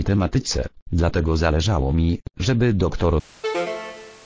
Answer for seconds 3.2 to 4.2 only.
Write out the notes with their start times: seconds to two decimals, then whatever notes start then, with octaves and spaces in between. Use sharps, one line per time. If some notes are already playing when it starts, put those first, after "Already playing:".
3.43 A4
3.54 F3
3.66 A3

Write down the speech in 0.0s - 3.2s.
tematyce, dlatego zależało mi, żeby doktor